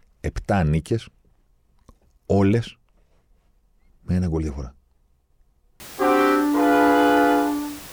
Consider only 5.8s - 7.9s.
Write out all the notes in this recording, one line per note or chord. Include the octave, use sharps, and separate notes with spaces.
C4 D4 F#4 G4
F4 G#4 B4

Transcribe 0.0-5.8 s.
7 νίκες Όλες με ένα γκολ διαφορά.